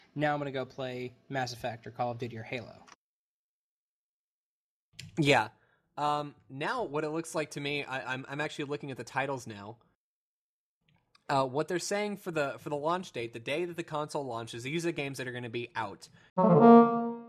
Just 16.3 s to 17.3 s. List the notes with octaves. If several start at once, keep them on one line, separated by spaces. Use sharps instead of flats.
F#3
A3
F3
D3
A#3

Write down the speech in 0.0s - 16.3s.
Now I'm going to go play Mass Effect or Call of Duty or Halo. Yeah. Um, now, what it looks like to me, I, I'm I'm actually looking at the titles now. Uh, what they're saying for the for the launch date, the day that the console launches, these are the games that are going to be out,